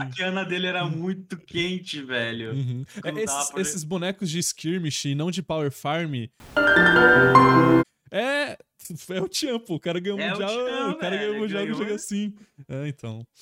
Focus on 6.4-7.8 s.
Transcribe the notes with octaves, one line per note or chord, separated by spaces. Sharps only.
D4 F6
G6
F3 A6
G6
B3 F6
C3
C4 C6
E3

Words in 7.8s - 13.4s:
é é o Champo, o cara ganhou é mundial, o, Champ, o cara ganhou mundial no jogo assim. É, então.